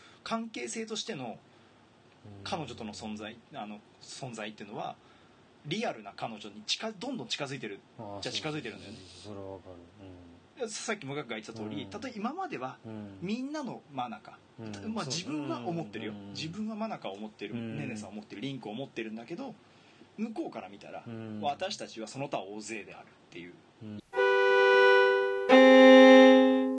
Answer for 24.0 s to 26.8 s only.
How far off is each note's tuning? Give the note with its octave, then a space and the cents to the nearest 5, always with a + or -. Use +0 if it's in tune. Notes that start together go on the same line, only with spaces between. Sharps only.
G4 +0 B4 +0
C4 -5 G#4 +0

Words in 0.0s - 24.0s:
関係性としての彼女との存在あの存在っていうのはリアルな彼女に近どんどん近づいてるじゃあ近づいてるんだよね。それはわかさっきもがくが言ってた通り、うん。例えば今まではみんなの真中、うん。まあ、自分は思ってるよ、うん。自分は真中を思ってる、うん。ねねさんを思ってる。リンクを思ってるんだけど向こうから見たら、うん。私たちはその他大勢であるっていう、うん。